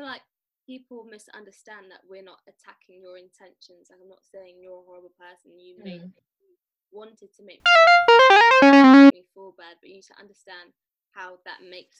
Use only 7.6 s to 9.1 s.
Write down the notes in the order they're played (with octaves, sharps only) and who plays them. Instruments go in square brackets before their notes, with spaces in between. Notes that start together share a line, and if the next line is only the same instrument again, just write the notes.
[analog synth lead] F5
E5
F5
A#4
C5
G4
G#4
A#4
C5
C#4
C#4
C4
C#4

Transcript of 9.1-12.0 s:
me feel bad, but you need to understand how that makes